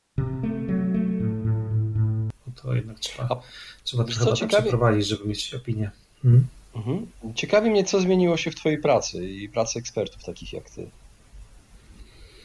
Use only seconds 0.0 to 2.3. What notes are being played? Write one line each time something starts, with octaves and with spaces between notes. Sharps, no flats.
C3
A3
F#3
A3
A2
A2
A2
A2